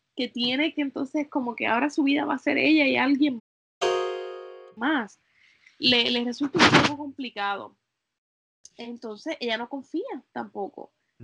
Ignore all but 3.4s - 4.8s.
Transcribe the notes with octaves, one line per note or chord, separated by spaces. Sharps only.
F#4 G#4 A#4 C5 D#5 F5